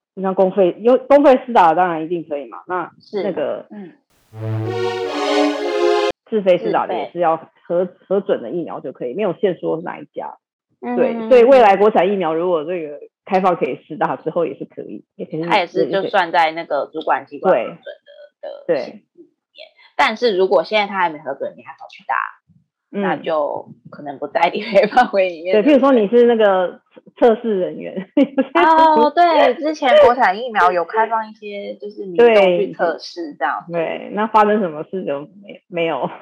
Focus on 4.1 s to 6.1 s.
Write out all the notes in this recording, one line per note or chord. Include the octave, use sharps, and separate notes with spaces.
A2
F#4 A#4
D4 G#4 C#5 D#5 F#5 C6
F4 G#4 C5